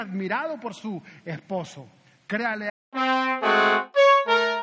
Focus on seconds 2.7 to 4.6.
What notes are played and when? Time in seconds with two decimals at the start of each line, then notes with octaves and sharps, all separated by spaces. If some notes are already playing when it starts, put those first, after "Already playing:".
2.95 C4
3.42 G#3 A3 C4 F#4 G#4
3.96 C#5
4.27 A3 A#4